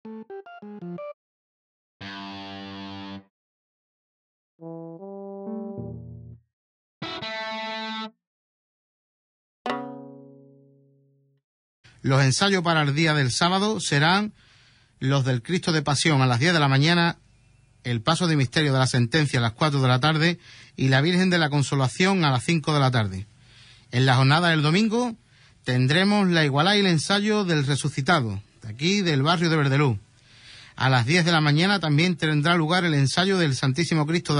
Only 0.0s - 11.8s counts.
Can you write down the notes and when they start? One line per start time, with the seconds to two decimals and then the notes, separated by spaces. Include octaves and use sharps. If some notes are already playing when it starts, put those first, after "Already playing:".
0.05 A3
0.30 G4
0.46 F5
0.62 G#3
0.82 F3
0.98 D5
2.01 G2
4.61 E3
4.99 G3
5.47 A3
5.78 E2 A#2
7.03 E4 F#4
7.22 A3
9.66 C#3 B3